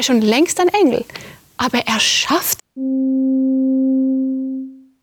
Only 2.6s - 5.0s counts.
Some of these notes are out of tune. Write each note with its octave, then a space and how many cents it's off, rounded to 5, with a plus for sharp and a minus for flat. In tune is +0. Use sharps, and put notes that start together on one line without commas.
C4 +15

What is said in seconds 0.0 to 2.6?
schon längst ein Engel. Aber er schafft